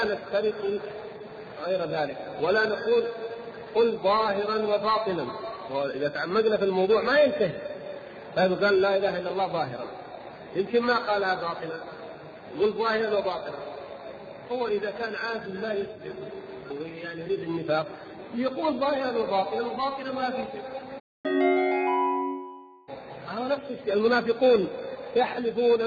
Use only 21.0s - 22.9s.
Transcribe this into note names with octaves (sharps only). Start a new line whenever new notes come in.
C#4 F#4 D#5
F5
F#5
G#5
B5